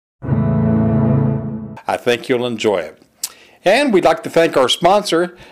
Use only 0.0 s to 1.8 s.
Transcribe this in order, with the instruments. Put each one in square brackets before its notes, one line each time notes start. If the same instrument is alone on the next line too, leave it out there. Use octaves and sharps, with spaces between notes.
[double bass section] E2 A2 C#3 E3 G#3 A3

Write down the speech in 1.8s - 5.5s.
I think you'll enjoy it. And we'd like to thank our sponsor,